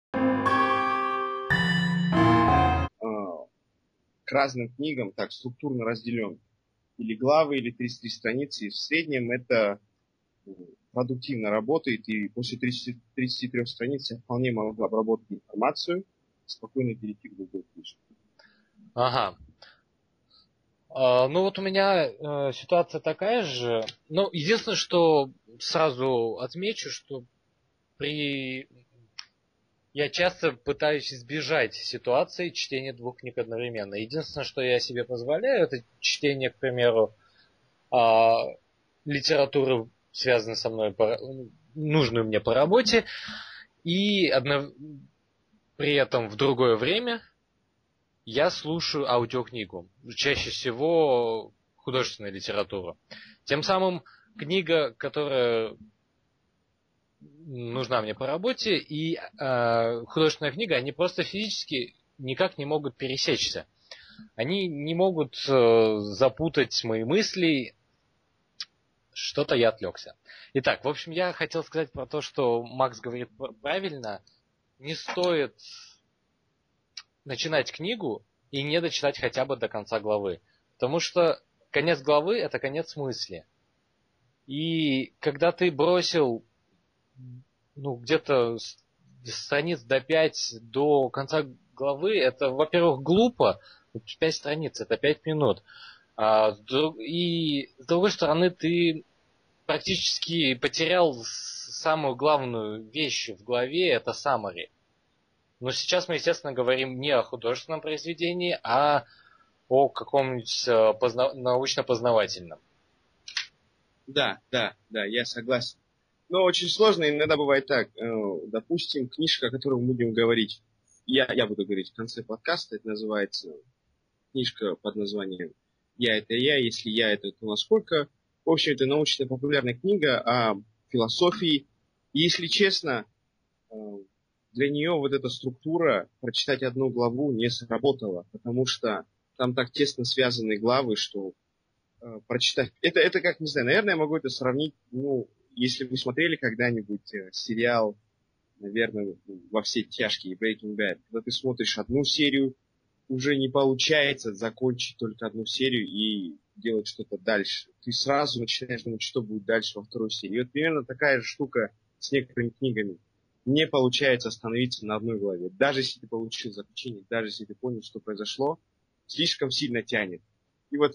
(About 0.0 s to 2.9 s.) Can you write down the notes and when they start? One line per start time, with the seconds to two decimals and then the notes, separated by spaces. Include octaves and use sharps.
0.14 G#1 C4
0.46 G4 C#6 G#6
1.50 D3 F3 B5 A6
2.12 E2 A#2 E4 C6
2.48 E2 C#3 C5 F#5